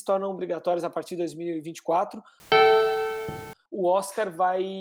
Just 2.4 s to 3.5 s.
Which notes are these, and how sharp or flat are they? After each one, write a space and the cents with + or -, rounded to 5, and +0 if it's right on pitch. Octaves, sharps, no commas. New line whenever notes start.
A4 +0 E5 +0 G5 -35